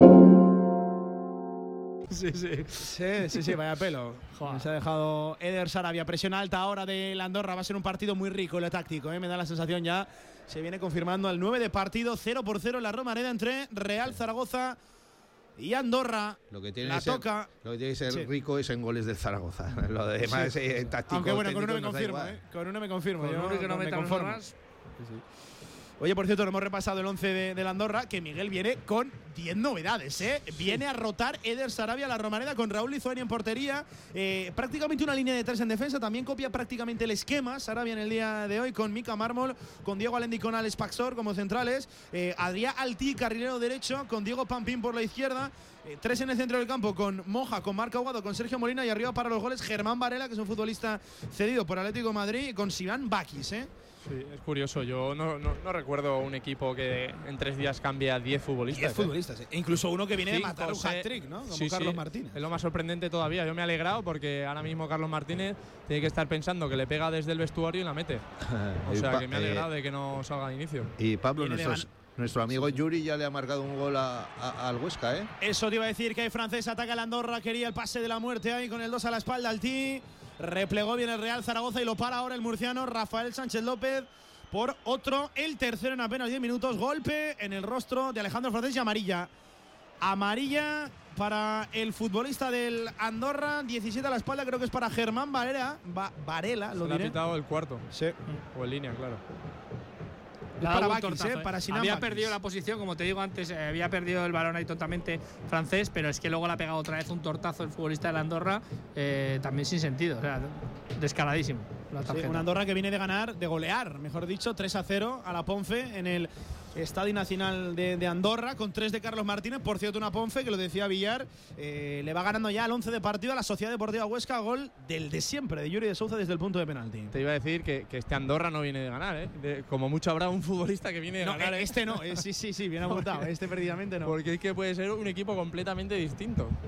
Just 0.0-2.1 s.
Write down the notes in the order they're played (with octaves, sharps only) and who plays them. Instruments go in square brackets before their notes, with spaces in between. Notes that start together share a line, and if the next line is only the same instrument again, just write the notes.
[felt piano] F#3 A3 C4 F4 F#4 C5